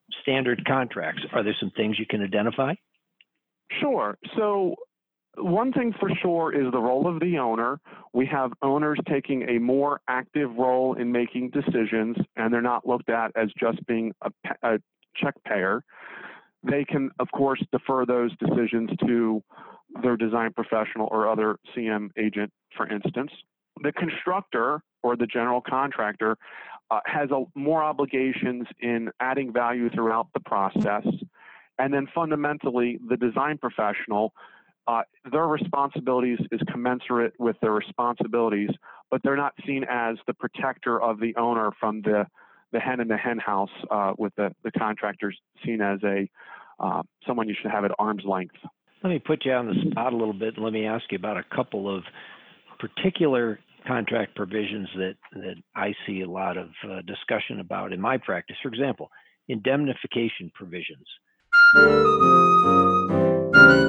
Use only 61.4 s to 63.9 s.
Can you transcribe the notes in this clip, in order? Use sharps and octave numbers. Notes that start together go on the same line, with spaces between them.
F6
D2 D3 G3 A#3 F6
E6
D#6
F2 C3 F3 D#6
F#2 C#3 F3 A#3
G2 E3 G3 C4
D2 C#3 E3 G3 C4 F6
F#6